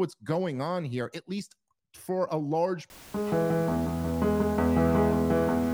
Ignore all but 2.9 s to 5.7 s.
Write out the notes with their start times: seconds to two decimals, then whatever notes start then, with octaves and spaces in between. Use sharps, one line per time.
3.14 G#3
3.32 E3
3.50 E3
3.68 E2
3.86 E2
4.04 E2
4.22 G#3
4.40 G#3
4.58 E2
4.76 E3
4.95 G#3
5.12 E2
5.30 E3
5.48 E2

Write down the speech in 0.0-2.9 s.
what's going on here at least for a large